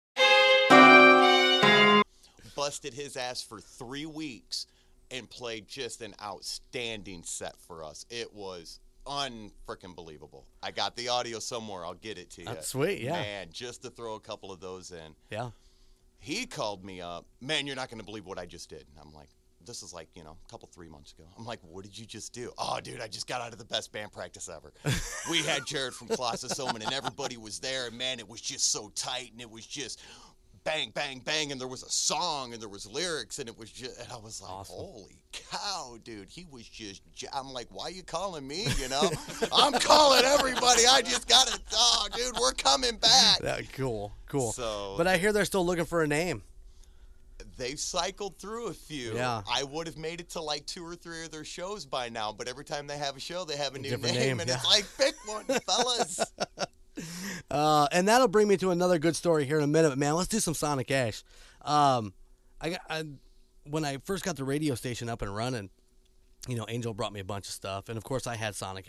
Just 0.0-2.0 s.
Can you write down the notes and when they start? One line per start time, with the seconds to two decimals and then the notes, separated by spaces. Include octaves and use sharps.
0.17 G#4 C5
0.70 C4 F#4 D5 G5
1.20 F#5
1.63 G#3 F5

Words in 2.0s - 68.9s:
busted his ass for three weeks and played just an outstanding set for us. It was unfreaking believable. I got the audio somewhere. I'll get it to you. That's sweet, yeah. Man, just to throw a couple of those in. Yeah. He called me up. Man, you're not going to believe what I just did. And I'm like, this is like, you know, a couple, three months ago. I'm like, what did you just do? Oh, dude, I just got out of the best band practice ever. we had Jared from Colossus Omen, and everybody was there. And man, it was just so tight, and it was just bang, bang, bang. And there was a song, and there was lyrics, and it was just, and I was like, Awesome. holy cow, dude. He was just, I'm like, why are you calling me? You know, I'm calling everybody. I just got to, oh, dude, we're coming back. That cool. Cool. So- but I hear they're still looking for a name. They've cycled through a few. Yeah. I would have made it to like two or three of their shows by now, but every time they have a show, they have a new Different name, name, and yeah. it's like, pick one, fellas. Uh, and that'll bring me to another good story here in a minute. But man, let's do some Sonic Ash. Um, I I, when I first got the radio station up and running, you know, Angel brought me a bunch of stuff, and of course, I had Sonic